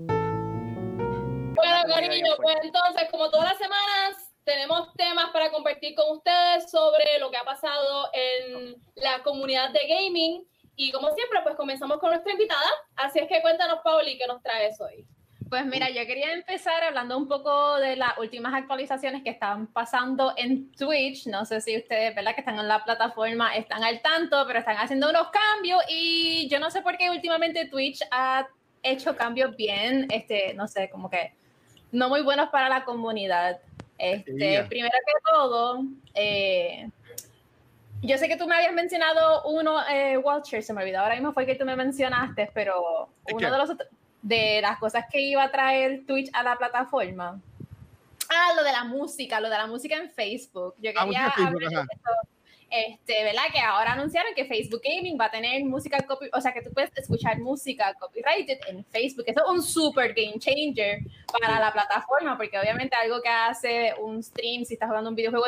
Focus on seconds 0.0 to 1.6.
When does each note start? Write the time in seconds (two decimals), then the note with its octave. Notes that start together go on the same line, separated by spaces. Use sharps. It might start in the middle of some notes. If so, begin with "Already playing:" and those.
Already playing: E3
0.09 A1 A4
0.32 A2
0.54 A#2
0.76 F#3
0.99 C2 A#4
1.23 C3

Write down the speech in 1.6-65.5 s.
Bueno, comunidad cariño, pues entonces, como todas las semanas, tenemos temas para compartir con ustedes sobre lo que ha pasado en la comunidad de gaming. Y como siempre, pues comenzamos con nuestra invitada. Así es que cuéntanos, Pauli, ¿qué nos traes hoy? Pues mira, yo quería empezar hablando un poco de las últimas actualizaciones que están pasando en Twitch. No sé si ustedes, ¿verdad? Que están en la plataforma, están al tanto, pero están haciendo unos cambios y yo no sé por qué últimamente Twitch ha hecho cambios bien, este, no sé, como que no muy buenos para la comunidad. Este, primero que todo, eh, yo sé que tú me habías mencionado uno, eh, Walter, se me olvidó ahora mismo fue que tú me mencionaste, pero ¿De uno de los de las cosas que iba a traer Twitch a la plataforma. Ah, lo de la música, lo de la música en Facebook. Yo Ah, quería hablar de eso. Este, ¿verdad? Que ahora anunciaron que Facebook Gaming va a tener música copy, o sea, que tú puedes escuchar música copyrighted en Facebook. Eso es un super game changer para la plataforma, porque obviamente algo que hace un stream, si estás jugando un videojuego